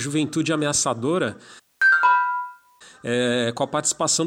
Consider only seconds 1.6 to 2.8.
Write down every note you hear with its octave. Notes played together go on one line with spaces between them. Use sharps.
G6
F6
B5